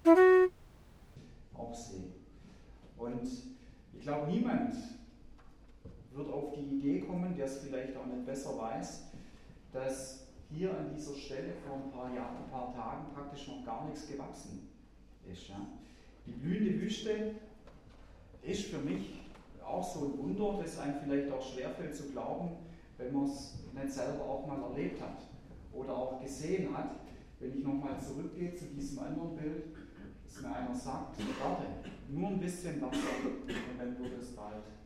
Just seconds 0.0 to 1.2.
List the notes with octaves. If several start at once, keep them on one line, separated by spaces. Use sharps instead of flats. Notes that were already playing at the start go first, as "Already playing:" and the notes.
E4
F#4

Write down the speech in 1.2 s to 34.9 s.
auch sehen. Und ich glaube, niemand wird auf die Idee kommen, der es vielleicht auch nicht besser weiß, dass hier an dieser Stelle vor ein paar Jahren, ein paar Tagen praktisch noch gar nichts gewachsen ist. Ja. Die blühende Wüste ist für mich auch so ein Wunder, das einem vielleicht auch schwerfällt zu glauben, wenn man es nicht selber auch mal erlebt hat oder auch gesehen hat. Wenn ich nochmal zurückgehe zu diesem anderen Bild, dass mir einer sagt, warte, nur ein bisschen Wasser und dann würde es bald